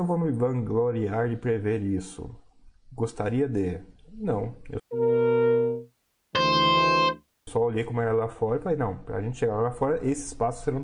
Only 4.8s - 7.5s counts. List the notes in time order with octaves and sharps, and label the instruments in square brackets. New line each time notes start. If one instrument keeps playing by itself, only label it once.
[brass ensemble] B2 A#4
[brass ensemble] D2 D#3 E3 [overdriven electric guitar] C5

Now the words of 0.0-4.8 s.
eu vou me vangloriar de prever isso. Gostaria de. Não, eu